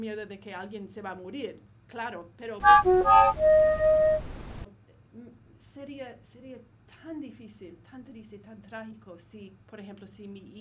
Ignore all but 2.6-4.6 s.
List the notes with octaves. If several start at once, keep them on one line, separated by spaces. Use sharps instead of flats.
G#5 D6 G6 G#6
F#4
C#5 G5 A5 D#6
D#5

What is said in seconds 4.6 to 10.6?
mm, sería, sería tan difícil, tan triste, tan trágico si, por ejemplo, si mi